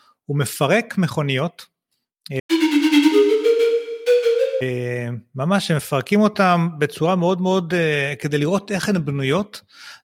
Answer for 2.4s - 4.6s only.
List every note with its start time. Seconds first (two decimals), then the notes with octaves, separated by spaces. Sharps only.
2.50 E4
2.60 D#4
2.71 D4
2.82 D#4
2.92 D4
3.03 D#4
3.13 G#4
3.29 A4
3.44 A#4
3.60 A#4
4.07 B4
4.23 A#4
4.39 C5